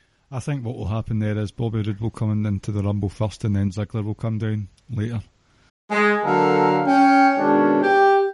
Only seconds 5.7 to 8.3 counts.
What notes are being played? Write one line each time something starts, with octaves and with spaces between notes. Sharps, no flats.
G#3
D3 F#3 A#3 A4 A#4 F5
C#4 G5
B2 D#3 G#3 C#4 D4
G4 G5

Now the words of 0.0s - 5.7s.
I think what will happen there is Bobby Roode will come in into the Rumble first, and then Ziggler will come down later.